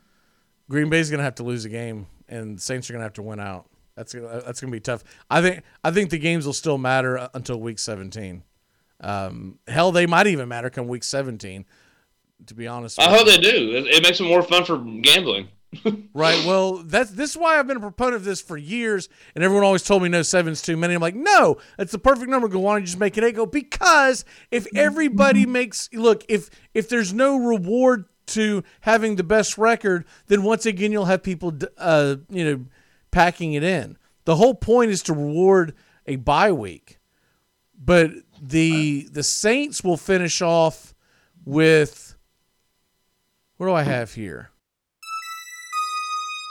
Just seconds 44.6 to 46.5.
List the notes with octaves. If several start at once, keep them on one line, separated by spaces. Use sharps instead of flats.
E6
B6
D#6